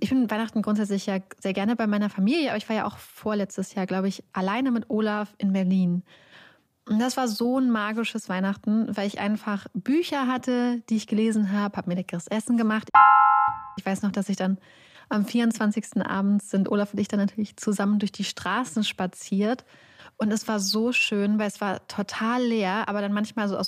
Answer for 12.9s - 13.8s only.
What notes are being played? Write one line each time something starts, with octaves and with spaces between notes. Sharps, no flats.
G#5 A5 C6 E6 F6